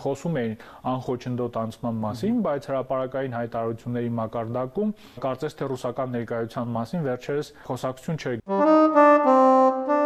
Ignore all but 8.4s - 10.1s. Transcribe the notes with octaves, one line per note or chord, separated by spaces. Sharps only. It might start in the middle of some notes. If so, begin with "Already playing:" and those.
G3
D4
D#4
D4
C4
D4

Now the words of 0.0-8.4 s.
խոսում էին անխոչնդոտ անցման մասին, բայց հրաապարական հայտարարությունների մակարդակում կարծես թե ռուսական ներկայության մասին վերջերս խոսակցություն չէր